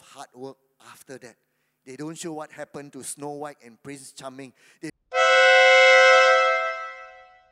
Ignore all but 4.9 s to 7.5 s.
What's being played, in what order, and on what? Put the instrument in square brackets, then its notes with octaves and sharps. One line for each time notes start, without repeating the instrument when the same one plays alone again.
[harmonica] C5 E5 F#5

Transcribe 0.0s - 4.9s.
hard work after that. They don't show what happened to Snow White and Prince Charming. They